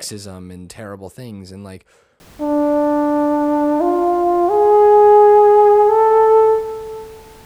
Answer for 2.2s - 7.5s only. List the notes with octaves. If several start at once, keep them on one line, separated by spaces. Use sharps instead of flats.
D4
F4
G#4
A4